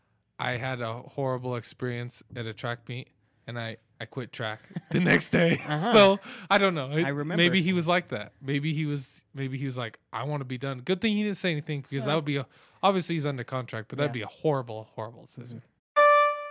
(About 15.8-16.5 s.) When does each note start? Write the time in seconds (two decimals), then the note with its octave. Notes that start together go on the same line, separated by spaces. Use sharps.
15.96 D5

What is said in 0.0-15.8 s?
I had a horrible experience at a track meet and I, I quit track the next day. So I don't know. I remember. Maybe he was like that. Maybe he was, maybe he was like, I want to be done. Good thing he didn't say anything because that would be a, obviously he's under contract, but that'd Yeah. be a horrible, horrible decision.